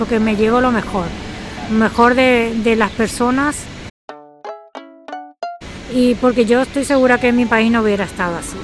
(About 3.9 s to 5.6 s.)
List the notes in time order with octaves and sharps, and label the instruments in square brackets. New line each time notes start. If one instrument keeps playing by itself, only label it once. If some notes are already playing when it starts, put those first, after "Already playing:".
[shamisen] D3
G#4 C5 E5
C#4 E4
D4 F#5
F5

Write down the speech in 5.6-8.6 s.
y porque yo estoy segura que en mi país no hubiera estado así.